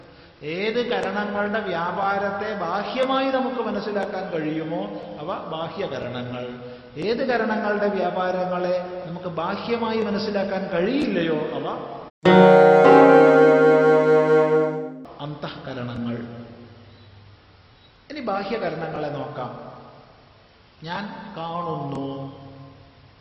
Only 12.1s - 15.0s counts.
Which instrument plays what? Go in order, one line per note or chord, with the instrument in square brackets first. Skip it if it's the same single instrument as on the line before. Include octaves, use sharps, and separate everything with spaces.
[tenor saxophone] D#3 [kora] F#3
[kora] C4 C#4 G4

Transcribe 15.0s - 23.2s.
അന്തഃകരണങ്ങൾ. ഇനി ബാഹ്യകരണങ്ങളെ നോക്കാം. ഞാൻ കാണുന്നു